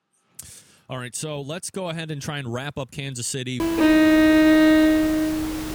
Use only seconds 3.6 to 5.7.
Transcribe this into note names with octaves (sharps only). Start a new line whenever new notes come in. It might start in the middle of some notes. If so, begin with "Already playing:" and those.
Already playing: E4
D#4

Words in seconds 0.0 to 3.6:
All right, so let's go ahead and try and wrap up Kansas City.